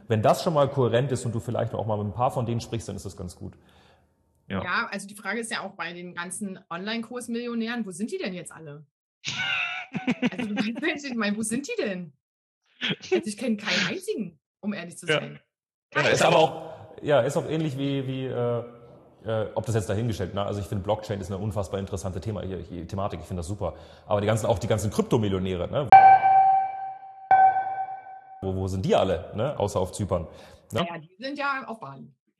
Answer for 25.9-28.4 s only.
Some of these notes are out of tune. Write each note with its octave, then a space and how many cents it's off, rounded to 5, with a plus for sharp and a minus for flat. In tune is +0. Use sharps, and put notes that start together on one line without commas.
G5 -25
G5 -40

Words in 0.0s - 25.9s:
Wenn das schon mal kohärent ist und du vielleicht auch mal mit ein paar von denen sprichst, dann ist das ganz gut. Ja. ja, also die Frage ist ja auch bei den ganzen Online-Kurs-Millionären, wo sind die denn jetzt alle? also ich meine, wo sind die denn? Also ich kenne keinen einzigen, um ehrlich zu sein. Ja, ja ist aber auch, ja, ist auch ähnlich wie, wie äh, äh, ob das jetzt dahingestellt, ne? also ich finde Blockchain ist eine unfassbar interessante Thema, hier, hier, Thematik, ich finde das super. Aber die ganzen, auch die ganzen Kryptomillionäre, ne?